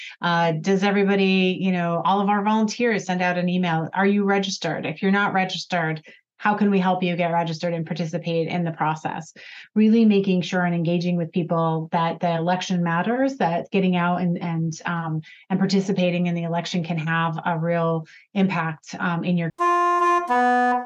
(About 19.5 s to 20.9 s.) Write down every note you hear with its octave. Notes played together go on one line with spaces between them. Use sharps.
F4
F4
B3